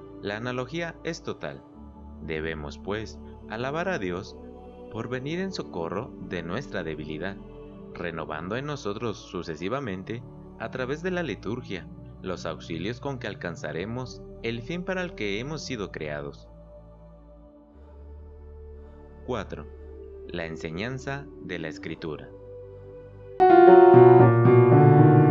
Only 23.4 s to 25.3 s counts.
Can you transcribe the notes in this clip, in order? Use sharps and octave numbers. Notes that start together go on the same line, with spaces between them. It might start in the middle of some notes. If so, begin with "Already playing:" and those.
Already playing: F#4
F4
F#3
B2
A#2
B2
D3
D#3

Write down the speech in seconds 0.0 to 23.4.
la analogía es total. Debemos, pues, alabar a Dios por venir en socorro de nuestra debilidad, renovando en nosotros sucesivamente, a través de la liturgia, los auxilios con que alcanzaremos el fin para el que hemos sido creados. 4. La enseñanza de la Escritura.